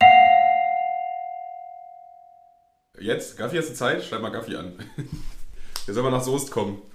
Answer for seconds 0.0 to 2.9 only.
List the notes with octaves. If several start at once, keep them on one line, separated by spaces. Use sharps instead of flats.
F5 F#5 C7 F7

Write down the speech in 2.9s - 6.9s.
Jetzt, Gaffi, hast du Zeit? Schreib mal Gaffi an. Der soll mal nach Soest kommen.